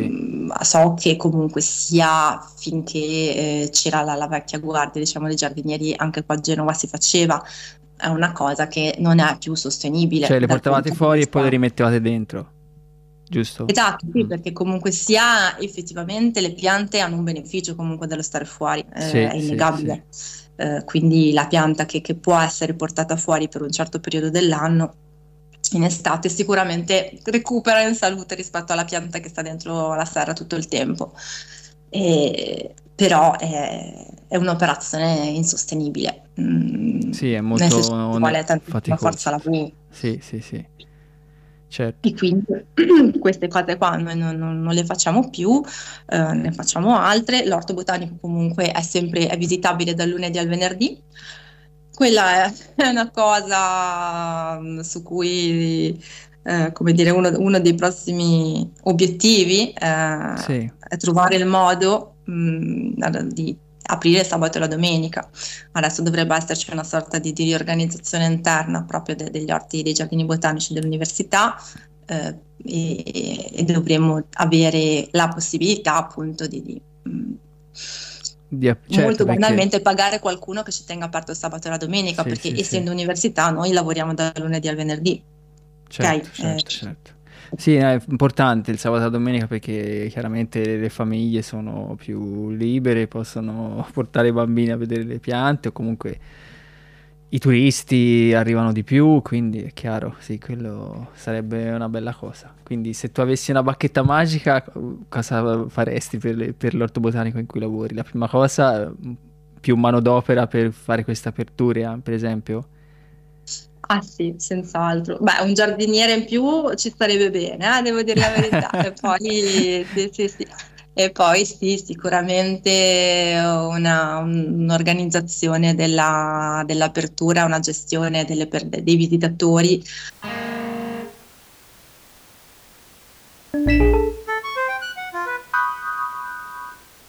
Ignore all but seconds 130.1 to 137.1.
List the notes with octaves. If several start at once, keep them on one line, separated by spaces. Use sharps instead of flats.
G#3 A#3
D4
A1 D4 B6 E7
A#1 G#4
A4
A4
C#6
C5
G5
F#6
F#5
F4
B4
B5 C#6 D#6 F#6 G6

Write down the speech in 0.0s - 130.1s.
Ehm, so che comunque sia finché eh, c'era la, la, vecchia guardia diciamo dei giardinieri anche qua a Genova si faceva è una cosa che non è più sostenibile. Cioè le portavate fuori e poi le rimettevate dentro, giusto? Esatto, sì, mm. perché comunque sia effettivamente le piante hanno un beneficio comunque dello stare fuori, eh, sì, è innegabile. Sì, sì. Eh, quindi la pianta che, che può essere portata fuori per un certo periodo dell'anno in estate sicuramente recupera in salute rispetto alla pianta che sta dentro la serra tutto il tempo. E, però è, è, un'operazione insostenibile. Mm, sì, è molto nel vuole tantissima forza lavoro. Sì, sì, sì. Certo. E quindi queste cose qua noi non, non, non le facciamo più, eh, ne facciamo altre. L'orto botanico comunque è sempre è visitabile dal lunedì al venerdì. Quella è, è una cosa mm, su cui eh, come dire, uno, uno, dei prossimi obiettivi eh, sì. è trovare il modo mh, mm, di aprire sabato e la domenica. Adesso dovrebbe esserci una sorta di, di riorganizzazione interna proprio de, degli orti dei giardini botanici dell'università eh, e, e, dovremmo avere la possibilità appunto di, di mm, di, certo, molto banalmente perché... pagare qualcuno che ci tenga aperto il sabato e la domenica sì, perché sì, essendo sì. università noi lavoriamo dal lunedì al venerdì Certo, okay. certo, eh. certo. Sì, è importante il sabato e la domenica perché chiaramente le famiglie sono più libere, possono portare i bambini a vedere le piante o comunque i turisti arrivano di più, quindi è chiaro, sì, quello sarebbe una bella cosa. Quindi se tu avessi una bacchetta magica, cosa faresti per, le, per l'orto botanico in cui lavori? La prima cosa, più manodopera per fare queste aperture, per esempio? Ah sì, senz'altro. Beh, un giardiniere in più ci starebbe bene, eh, devo dire la verità. e, poi, sì, sì, sì. e poi sì, sicuramente una, un'organizzazione della, dell'apertura, una gestione delle, dei visitatori